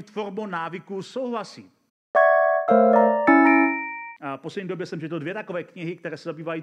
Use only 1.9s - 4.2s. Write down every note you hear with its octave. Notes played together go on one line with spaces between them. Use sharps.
D5 E5 F#5 C#6 G#6
A3 A#4 C5 C#5 F5 E6
D5 A#5
C#4 E4 G#5 E6 A6 C#7
A#5 A#6 D7